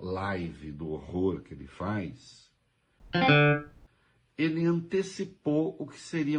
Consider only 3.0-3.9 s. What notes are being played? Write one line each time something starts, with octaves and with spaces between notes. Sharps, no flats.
F3
C4
D3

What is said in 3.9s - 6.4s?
ele antecipou o que seria